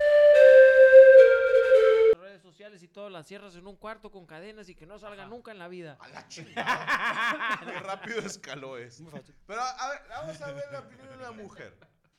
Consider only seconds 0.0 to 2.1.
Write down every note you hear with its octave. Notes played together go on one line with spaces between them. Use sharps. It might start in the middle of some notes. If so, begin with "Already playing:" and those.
Already playing: D5
C5
A#4
C5
A#4
C5
A4